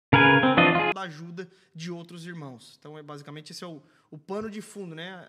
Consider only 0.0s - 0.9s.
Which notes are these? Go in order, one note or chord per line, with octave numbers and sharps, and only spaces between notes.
C#3 A#4 B4 G#5
C4
E3 F3 D4 F4 D#5
F4 G#4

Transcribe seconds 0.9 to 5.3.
da ajuda de outros irmãos. Então, é, basicamente, esse é o, o pano de fundo, né?